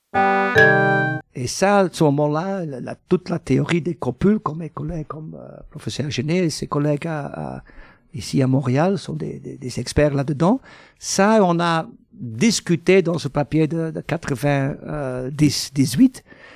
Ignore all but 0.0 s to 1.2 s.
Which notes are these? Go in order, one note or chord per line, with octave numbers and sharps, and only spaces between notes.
G3 B3 G5
C3 D#3 G3 A4 G5 G#6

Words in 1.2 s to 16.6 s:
Et ça, à ce moment-là, toute la théorie des copules, comme mes collègues, comme euh, professeur Genet et ses collègues à- à- ici à Montréal sont des, des- des experts là-dedans. Ça, on a discuté dans ce papier de, de 98